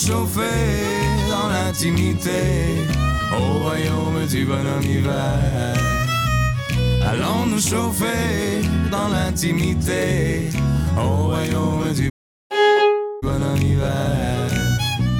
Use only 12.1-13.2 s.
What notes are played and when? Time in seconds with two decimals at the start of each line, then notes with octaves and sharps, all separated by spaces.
12.52 G#4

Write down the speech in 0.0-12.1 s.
chauffer dans l'intimité au royaume du bonhomme hiver. Allons nous chauffer dans l'intimité au royaume du